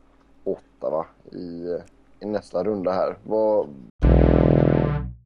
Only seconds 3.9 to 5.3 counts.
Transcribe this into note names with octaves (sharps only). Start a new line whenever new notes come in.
E1 B1 D3